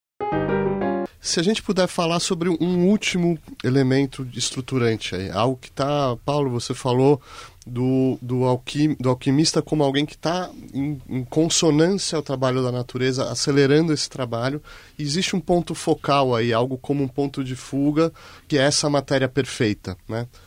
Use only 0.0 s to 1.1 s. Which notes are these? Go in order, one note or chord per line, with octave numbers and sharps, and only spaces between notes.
G#4
G1 D#4 G4
G3 G4 A#4
G3
G3 C#4 F4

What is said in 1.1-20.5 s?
Se a gente puder falar sobre um último elemento estruturante aí, algo que está, Paulo, você falou do, do, alquim, do alquimista como alguém que está em, em, consonância ao trabalho da natureza, acelerando esse trabalho. Existe um ponto focal aí, algo como um ponto de fuga, que é essa matéria perfeita, né?